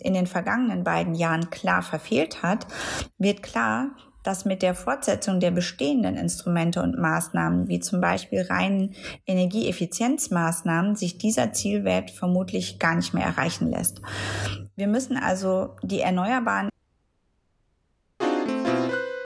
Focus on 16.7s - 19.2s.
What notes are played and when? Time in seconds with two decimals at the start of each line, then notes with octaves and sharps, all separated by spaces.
18.20 C4 D4 D#4 F4 F#4 G#4
18.46 A3 C4
18.65 B2 C4 E4 F4
18.89 B4 C5 F#6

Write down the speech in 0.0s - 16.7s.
in den vergangenen beiden Jahren klar verfehlt hat, wird klar, dass mit der Fortsetzung der bestehenden Instrumente und Maßnahmen, wie zum Beispiel reinen Energieeffizienzmaßnahmen, sich dieser Zielwert vermutlich gar nicht mehr erreichen lässt. Wir müssen also die erneuerbaren